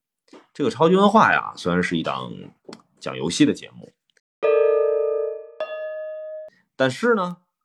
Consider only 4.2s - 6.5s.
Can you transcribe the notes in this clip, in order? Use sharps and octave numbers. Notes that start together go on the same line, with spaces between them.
A4 A#4 D5 D#5
D#5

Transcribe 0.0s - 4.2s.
这个超级文化呀，虽然是一档讲游戏的节目，